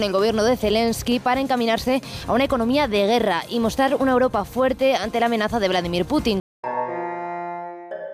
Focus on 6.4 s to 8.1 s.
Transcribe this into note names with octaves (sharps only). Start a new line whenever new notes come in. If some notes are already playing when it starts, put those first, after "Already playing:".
B2 D#5 A5 A#5
F3
C#5 D#5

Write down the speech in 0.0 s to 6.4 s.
el gobierno de Zelensky para encaminarse a una economía de guerra y mostrar una Europa fuerte ante la amenaza de Vladimir Putin.